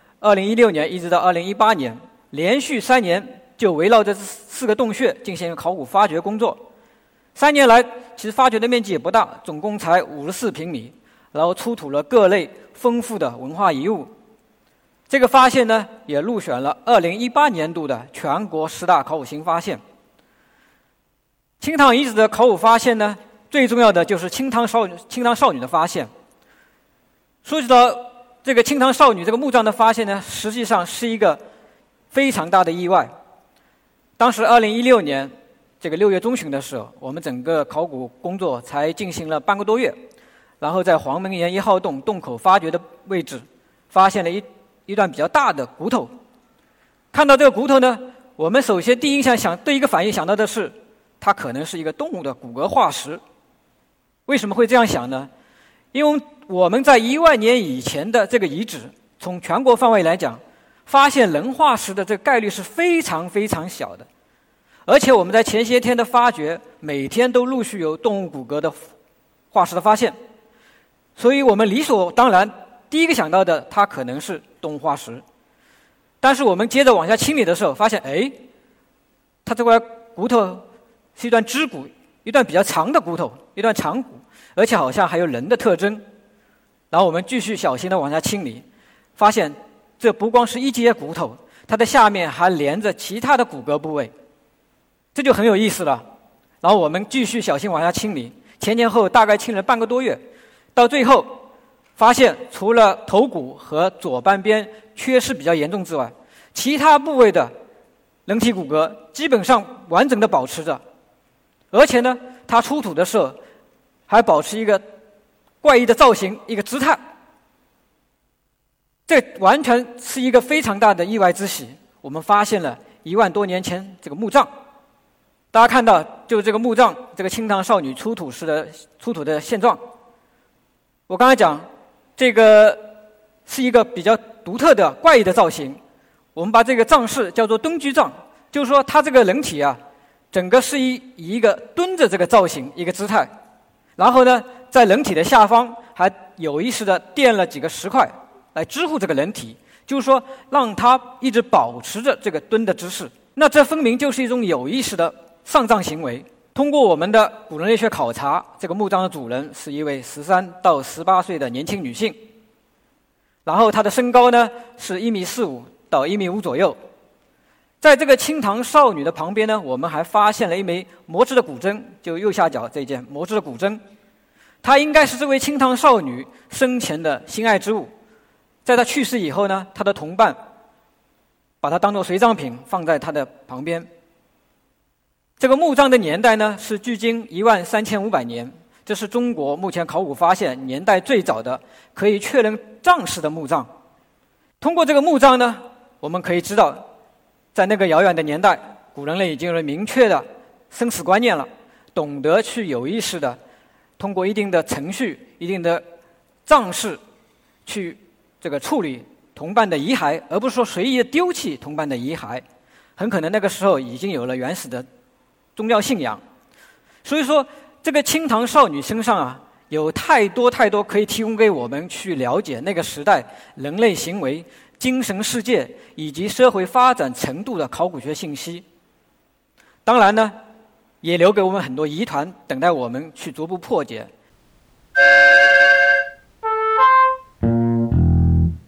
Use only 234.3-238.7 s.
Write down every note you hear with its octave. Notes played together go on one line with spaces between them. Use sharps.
C#5 F5 G6
A4
C5
A#2
E1